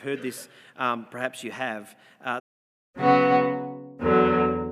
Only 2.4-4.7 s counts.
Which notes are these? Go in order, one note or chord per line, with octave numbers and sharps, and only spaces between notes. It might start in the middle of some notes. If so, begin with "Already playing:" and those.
C#3 F#3 B3 F#4
E2 D3 F#3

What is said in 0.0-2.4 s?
heard this, um, perhaps you have, uh,